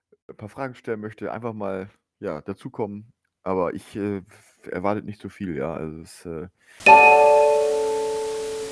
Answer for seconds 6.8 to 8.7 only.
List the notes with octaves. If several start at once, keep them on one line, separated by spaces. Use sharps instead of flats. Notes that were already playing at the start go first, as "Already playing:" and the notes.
C#4 A4 D5 F#5 A5 D#7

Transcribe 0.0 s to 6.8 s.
ein paar Fragen stellen möchte, einfach mal ja, dazukommen. Aber ich äh, erwartet nicht so viel, ja. Also es, äh,